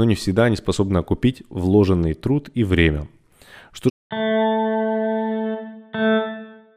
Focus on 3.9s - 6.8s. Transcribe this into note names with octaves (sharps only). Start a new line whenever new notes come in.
A3
A3